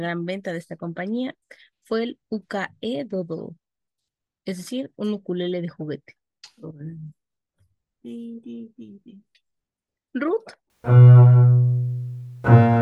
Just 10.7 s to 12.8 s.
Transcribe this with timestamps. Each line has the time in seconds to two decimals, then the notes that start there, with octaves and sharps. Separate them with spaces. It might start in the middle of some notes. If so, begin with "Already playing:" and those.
10.85 B2
12.44 A#2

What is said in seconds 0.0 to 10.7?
gran venta de esta compañía fue el UKE Dodo, es decir, un ukulele de juguete. Ruth,